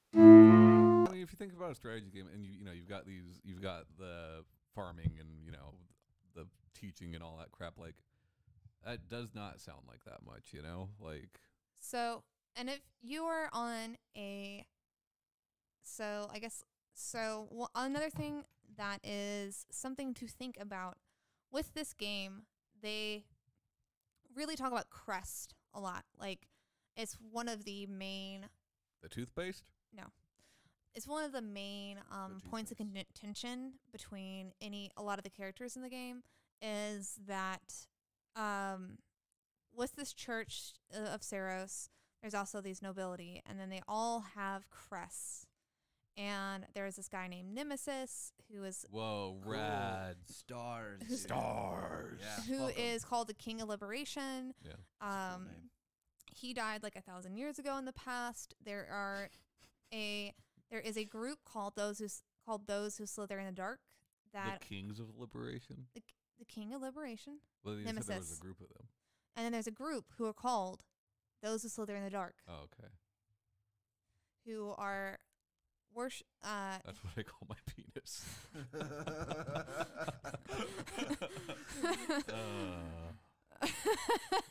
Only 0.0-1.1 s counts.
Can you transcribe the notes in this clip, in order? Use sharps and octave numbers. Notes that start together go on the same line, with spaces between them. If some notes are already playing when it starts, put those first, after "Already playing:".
A2 E4
F4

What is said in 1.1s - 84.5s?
I mean, if you think about a strategy game, and you you know you've got these, you've got the farming and you know the teaching and all that crap. Like that does not sound like that much, you know. Like So, and if you are on a, so I guess, so wha- another thing that is something to think about with this game, they really talk about crest a lot. Like, it's one of the main, the toothpaste. It's one of the main um, two points of things. contention between any a lot of the characters in the game is that um, with this church uh, of Seiros, there's also these nobility, and then they all have crests. And there's this guy named Nemesis who is Whoa, Cool. rad. Stars. Who- Stars. Yeah. who fuck 'em. is called the King of Liberation. Yeah. That's a cool Um, name. he died like a thousand years ago in the past. There are a there is a group called those who called those who slither in the dark. That the Kings of Liberation. the, the King of Liberation, Well, you said there was Nemesis. a group of them. and then there's a group who are called those who slither in the dark, Oh, okay. who are worship. Uh, That's what I call my penis. uh,